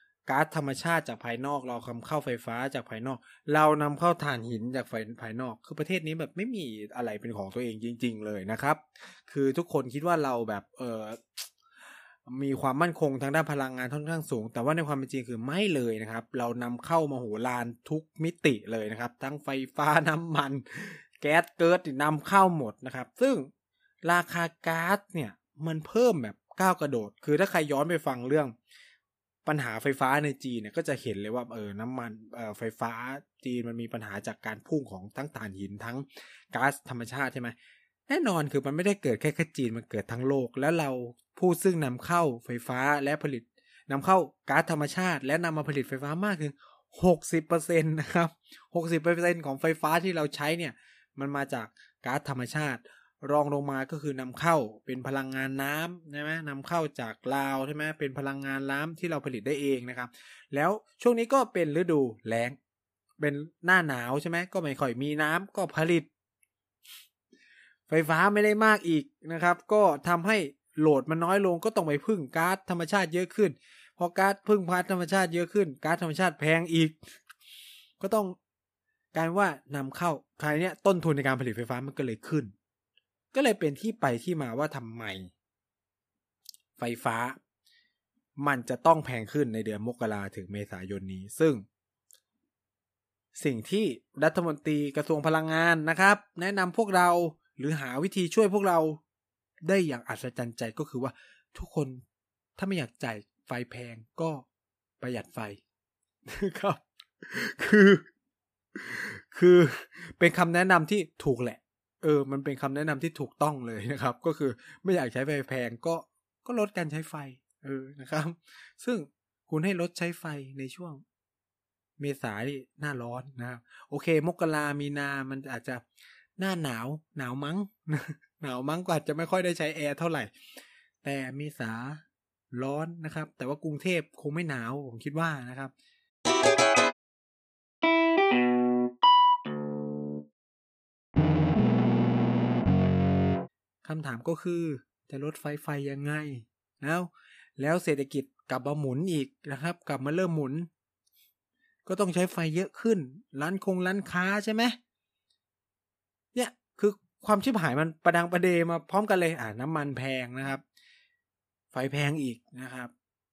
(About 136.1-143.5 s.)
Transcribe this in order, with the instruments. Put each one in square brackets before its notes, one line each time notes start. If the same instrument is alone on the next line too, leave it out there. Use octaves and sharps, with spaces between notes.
[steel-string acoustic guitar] C4 E4 F#4 G4
G4 G#4 C#5 G#5
E4 G#4 C#5 F#5 G5
B3 D4 E4 G#4 C5 E5
[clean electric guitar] E4
G4
B2
B5
D2
[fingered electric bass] F2 D3 D#3
B2 F#3 G#3 A#3
F#2 C#3 F#3